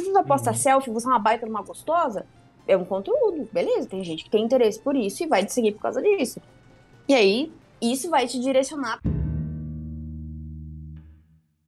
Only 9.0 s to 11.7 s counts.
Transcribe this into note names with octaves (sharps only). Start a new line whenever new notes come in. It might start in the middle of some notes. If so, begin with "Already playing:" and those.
D#2 A2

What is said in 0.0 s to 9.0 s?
você vai postar Uhum. selfie, você é uma baita uma gostosa, é um conteúdo, beleza? Tem gente que tem interesse por isso e vai te seguir por causa disso. E aí, isso vai te direcionar